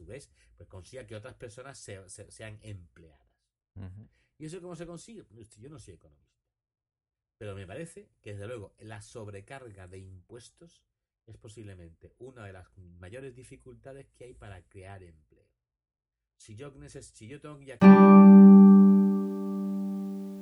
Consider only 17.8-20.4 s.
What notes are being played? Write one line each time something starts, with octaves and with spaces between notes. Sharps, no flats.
G3 D4 G4